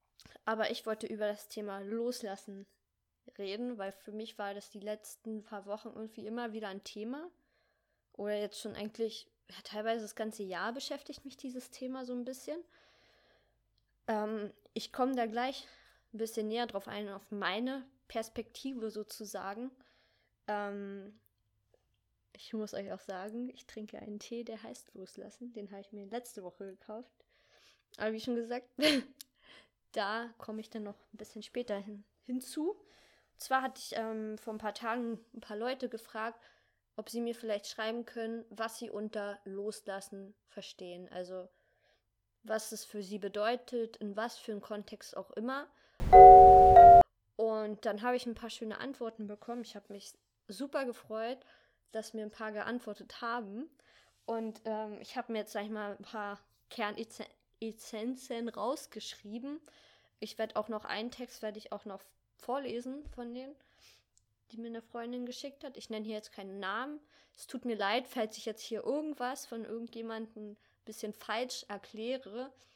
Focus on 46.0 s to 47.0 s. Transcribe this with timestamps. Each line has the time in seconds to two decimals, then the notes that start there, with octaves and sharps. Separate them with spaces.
46.13 G4 A#4 C#5 F#5
46.76 F5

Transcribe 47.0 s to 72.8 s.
Und dann habe ich ein paar schöne Antworten bekommen. Ich habe mich super gefreut, dass mir ein paar geantwortet haben. Und ähm, ich habe mir jetzt, sag ich mal, ein paar Kernessenzen rausgeschrieben. Ich werde auch noch einen Text, werde ich auch noch vorlesen von denen, die mir eine Freundin geschickt hat. Ich nenne hier jetzt keinen Namen. Es tut mir leid, falls ich jetzt hier irgendwas von irgendjemandem ein bisschen falsch erkläre.